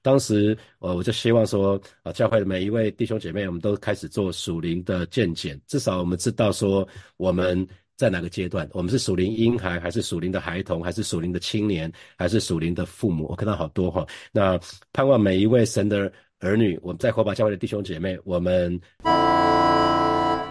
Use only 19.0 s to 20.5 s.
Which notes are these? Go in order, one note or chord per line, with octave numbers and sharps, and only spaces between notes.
F2 D3 E4 B5